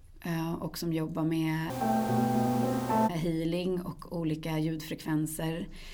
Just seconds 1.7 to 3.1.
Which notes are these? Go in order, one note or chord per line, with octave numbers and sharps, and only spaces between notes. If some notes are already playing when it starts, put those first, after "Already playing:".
Already playing: B2 C4 G5
A3 G5
B2
B2
C4
A3 A5